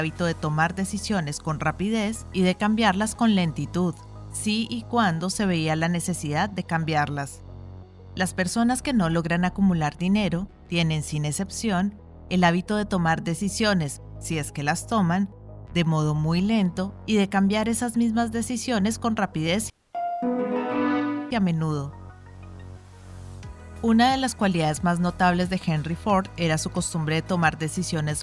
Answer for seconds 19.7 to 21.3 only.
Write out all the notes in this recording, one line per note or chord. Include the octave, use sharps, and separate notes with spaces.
F5
F#2 B3
G#3
D#4 A4
A#2 D4 A4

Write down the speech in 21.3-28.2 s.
y a menudo. Una de las cualidades más notables de Henry Ford era su costumbre de tomar decisiones